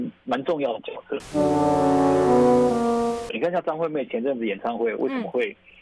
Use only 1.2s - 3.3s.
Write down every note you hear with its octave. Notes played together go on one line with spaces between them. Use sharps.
F#2 D3 F#3 D4
C#4
B3
A#3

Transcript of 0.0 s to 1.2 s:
蛮重要的角色。